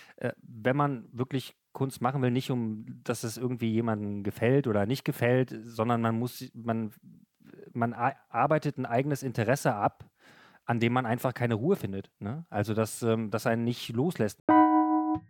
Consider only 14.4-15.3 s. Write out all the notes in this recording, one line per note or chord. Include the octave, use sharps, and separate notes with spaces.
D#4 F#5 B5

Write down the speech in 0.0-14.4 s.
äh, wenn man wirklich Kunst machen will, nicht um, dass es irgendwie jemandem gefällt oder nicht gefällt, sondern man muss, man, man arbeitet ein eigenes Interesse ab, an dem man einfach keine Ruhe findet. Ne? Also, dass ähm, das einen nicht loslässt.